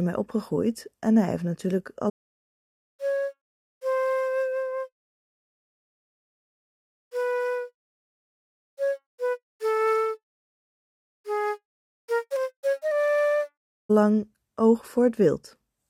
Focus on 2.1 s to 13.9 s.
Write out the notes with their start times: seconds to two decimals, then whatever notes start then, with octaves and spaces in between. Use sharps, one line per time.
3.01 C#5
3.83 C5
7.13 B4
8.79 C#5
9.20 B4
9.62 A4
11.26 G#4
12.09 A#4
12.31 C#5
12.36 C5
12.64 C#5
12.83 D#5
12.91 D5